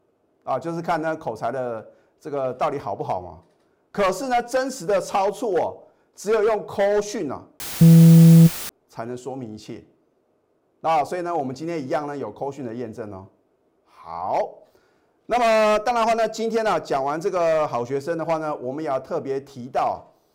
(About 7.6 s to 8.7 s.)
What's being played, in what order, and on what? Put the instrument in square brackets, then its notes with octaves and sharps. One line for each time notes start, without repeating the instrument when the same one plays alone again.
[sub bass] E3